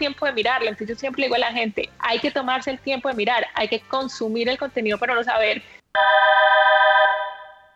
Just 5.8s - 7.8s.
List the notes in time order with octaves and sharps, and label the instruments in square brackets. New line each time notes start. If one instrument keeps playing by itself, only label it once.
[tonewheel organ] D#5 G5 B5 G6 A6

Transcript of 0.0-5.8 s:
tiempo de mirarlo. Entonces yo siempre digo a la gente, hay que tomarse el tiempo de mirar, hay que consumir el contenido para no saber